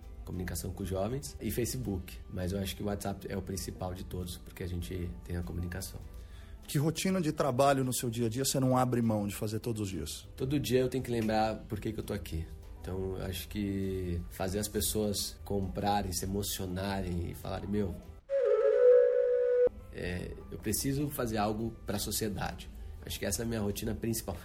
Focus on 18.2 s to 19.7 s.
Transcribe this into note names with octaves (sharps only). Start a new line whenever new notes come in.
C#5
B4
G#4
A4
C#5
B4
C#5
B4